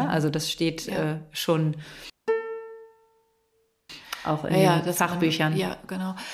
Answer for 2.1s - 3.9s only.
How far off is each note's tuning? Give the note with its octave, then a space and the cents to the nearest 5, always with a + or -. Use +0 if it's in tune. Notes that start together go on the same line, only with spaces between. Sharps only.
A4 +35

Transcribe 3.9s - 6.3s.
auch in ja, den Fachbüchern. Man, ja, genau.